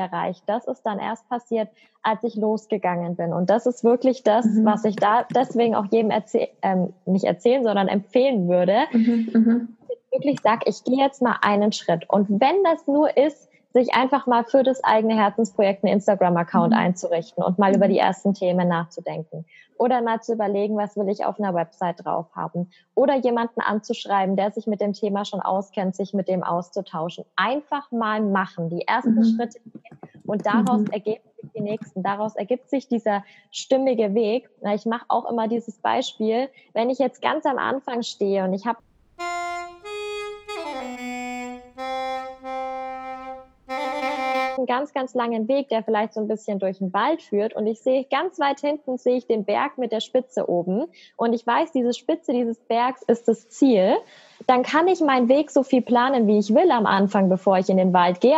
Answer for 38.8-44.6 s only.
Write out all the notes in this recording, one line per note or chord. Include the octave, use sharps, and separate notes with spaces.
F4
G#4
G#4
E4
D4
C4
B3
B3
C4
C4
C4
D4
C4
D4
C4
D4
C4
C4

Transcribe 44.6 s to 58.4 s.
einen ganz, ganz langen Weg, der vielleicht so ein bisschen durch den Wald führt und ich sehe ganz weit hinten sehe ich den Berg mit der Spitze oben und ich weiß, diese Spitze dieses Bergs ist das Ziel dann kann ich meinen Weg so viel planen, wie ich will am Anfang, bevor ich in den Wald gehe,